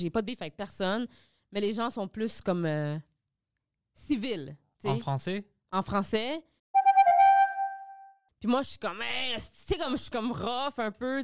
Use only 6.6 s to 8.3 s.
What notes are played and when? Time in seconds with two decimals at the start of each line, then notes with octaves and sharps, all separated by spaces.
6.75 G5
6.85 G5
6.96 G5
7.06 F5
7.17 G5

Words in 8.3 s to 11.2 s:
Puis moi, je suis comme, Hey, tu sais, comme je suis comme rough un peu,